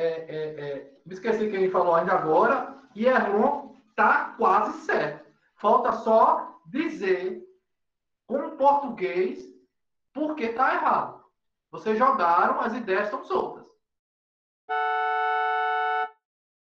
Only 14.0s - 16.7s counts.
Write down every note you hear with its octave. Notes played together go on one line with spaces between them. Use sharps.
A4 F#5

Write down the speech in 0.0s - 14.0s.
é, é, me esqueci quem falou ainda agora, e Erlon está quase certo. Falta só dizer com português por que está errado. Vocês jogaram, as ideias estão soltas.